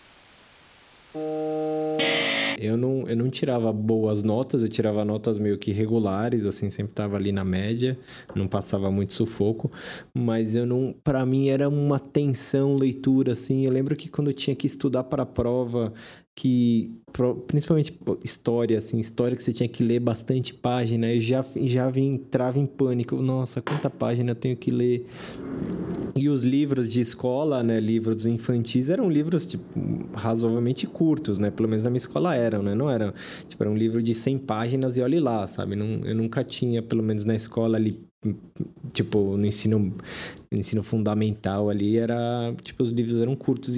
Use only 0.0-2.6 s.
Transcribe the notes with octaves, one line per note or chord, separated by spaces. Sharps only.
D#3
C#4 E4